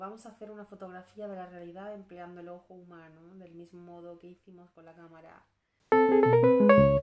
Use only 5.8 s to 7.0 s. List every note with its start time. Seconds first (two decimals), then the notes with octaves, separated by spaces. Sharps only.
5.92 C4 A4
6.09 C4 G#4
6.23 B2 A4
6.33 A#4
6.43 C4 B4
6.60 G#3
6.69 C#5
6.78 C#2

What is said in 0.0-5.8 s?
Vamos a hacer una fotografía de la realidad empleando el ojo humano, del mismo modo que hicimos con la cámara